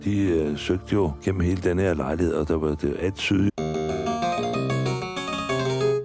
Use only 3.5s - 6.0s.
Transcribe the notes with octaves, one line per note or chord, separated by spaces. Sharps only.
D#2
D#2
F#2
A#3
F3 C5
D#5
A#1
F5
C2 D#5
C2 C#5
F#3 A#4
F#3
C#4 C#5
D#5
C#4
D#5
C3 C#5
C5
C3 A#4
G#4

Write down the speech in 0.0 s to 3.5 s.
De øh, søgte jo gennem hele den her lejlighed, og der var det alt tydeligt